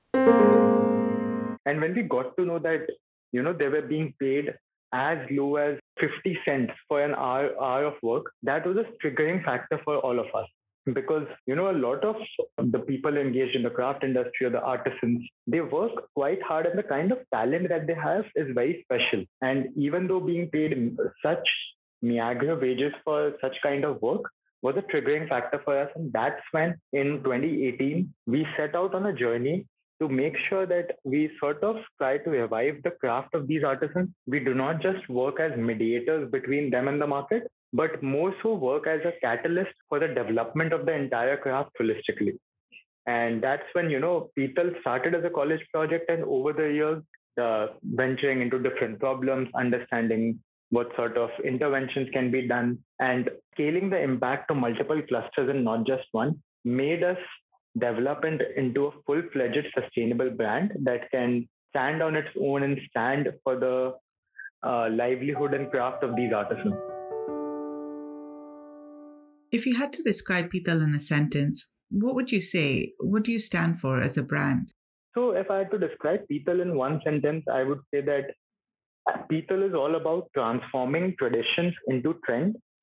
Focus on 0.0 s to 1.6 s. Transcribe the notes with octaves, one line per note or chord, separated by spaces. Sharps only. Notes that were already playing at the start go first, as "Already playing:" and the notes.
C4
A#3
G#3
A#3